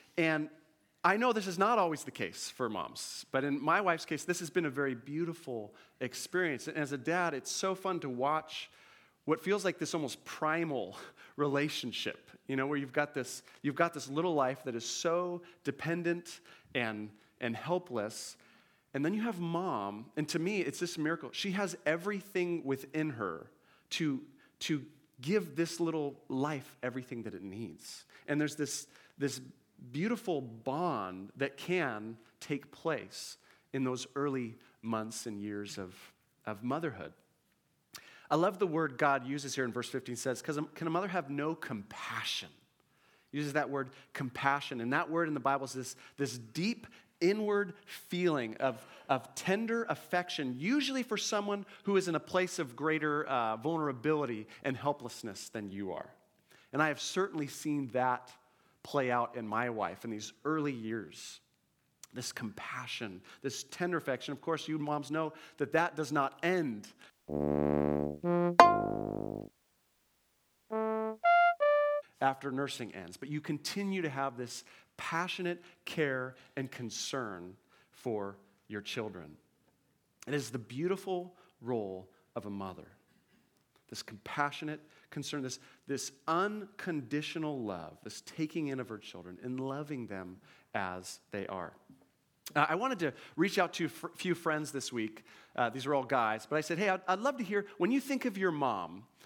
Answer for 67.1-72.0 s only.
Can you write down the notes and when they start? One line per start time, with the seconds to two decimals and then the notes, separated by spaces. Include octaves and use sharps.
67.29 D2
68.23 F3
68.60 G#1 F4
70.72 A3
71.25 F5
71.61 D5